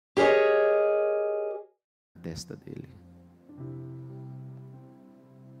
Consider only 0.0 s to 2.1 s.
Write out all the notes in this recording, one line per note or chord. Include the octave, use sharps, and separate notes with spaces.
G4 G#4 A#4 C#5 D#5